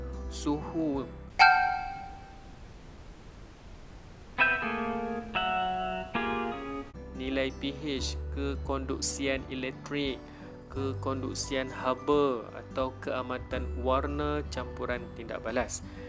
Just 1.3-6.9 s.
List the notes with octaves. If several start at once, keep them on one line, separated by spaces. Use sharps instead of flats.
F#5 G5 A5 F6 G6
B3 C4 B4 E5 G6
A3 A#3 G#4
F#3 E5 F#5
A#3 F4 G4 G#4
C#4 G#4